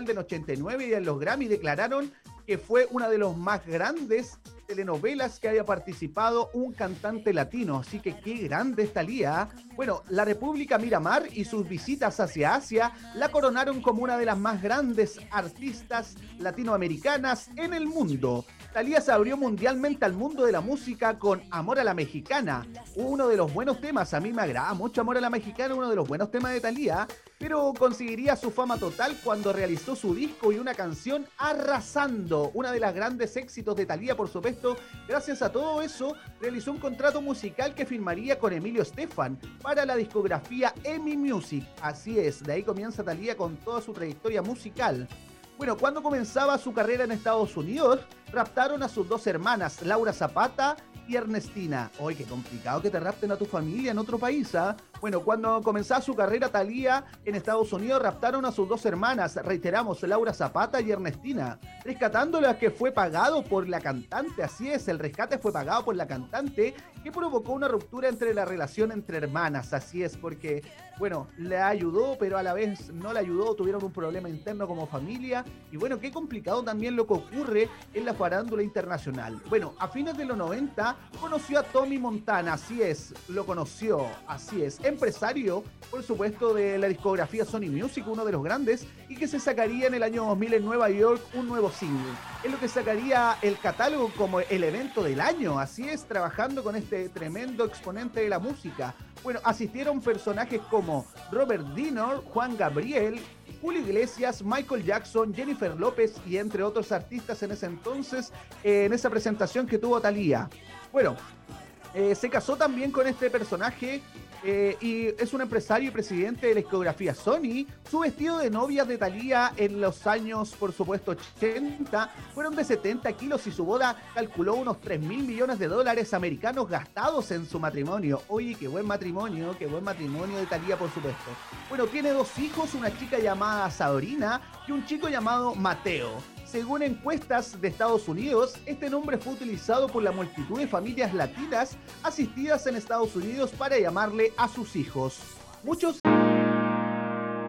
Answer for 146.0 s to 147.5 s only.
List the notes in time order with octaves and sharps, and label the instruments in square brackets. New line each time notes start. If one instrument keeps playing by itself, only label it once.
[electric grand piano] A#2 G#3 D#4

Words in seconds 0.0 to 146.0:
del 89 y en los Grammy declararon que fue una de los más grandes telenovelas que haya participado un cantante latino. Así que qué grande es Talía. Bueno, la República Miramar y sus visitas hacia Asia la coronaron como una de las más grandes artistas latinoamericanas en el mundo. Talía se abrió mundialmente al mundo de la música con Amor a la Mexicana, uno de los buenos temas. A mí me agrada mucho Amor a la Mexicana, uno de los buenos temas de Talía, pero conseguiría su fama total cuando realizó su disco y una canción Arrasando, una de las grandes éxitos de Talía, por supuesto. Gracias a todo eso, realizó un contrato musical que firmaría con Emilio Estefan para la discografía EMI Music. Así es, de ahí comienza Talía con toda su trayectoria musical. Bueno, cuando comenzaba su carrera en Estados Unidos, raptaron a sus dos hermanas, Laura Zapata y Ernestina. Oye, qué complicado que te rapten a tu familia en otro país, ¿ah? Bueno, cuando comenzaba su carrera Talía en Estados Unidos, raptaron a sus dos hermanas, reiteramos, Laura Zapata y Ernestina, rescatándola que fue pagado por la cantante. Así es, el rescate fue pagado por la cantante, que provocó una ruptura entre la relación entre hermanas. Así es, porque, bueno, le ayudó, pero a la vez no le ayudó, tuvieron un problema interno como familia. Y bueno, qué complicado también lo que ocurre en la farándula internacional. Bueno, a fines de los 90 conoció a Tommy Montana, así es, lo conoció, así es empresario, por supuesto, de la discografía Sony Music, uno de los grandes, y que se sacaría en el año 2000 en Nueva York un nuevo single. Es lo que sacaría el catálogo como el evento del año, así es, trabajando con este tremendo exponente de la música. Bueno, asistieron personajes como Robert Dinor, Juan Gabriel, Julio Iglesias, Michael Jackson, Jennifer López y entre otros artistas en ese entonces, en esa presentación que tuvo Thalía. Bueno, eh, se casó también con este personaje eh, y es un empresario y presidente de la discografía Sony. Su vestido de novia de Thalía en los años, por supuesto, 80 fueron de 70 kilos y su boda calculó unos 3 mil millones de dólares americanos gastados en su matrimonio. Oye, qué buen matrimonio, qué buen matrimonio de Thalía, por supuesto. Bueno, tiene dos hijos, una chica llamada Sabrina y un chico llamado Mateo. Según encuestas de Estados Unidos, este nombre fue utilizado por la multitud de familias latinas asistidas en Estados Unidos para llamarle a sus hijos. Muchos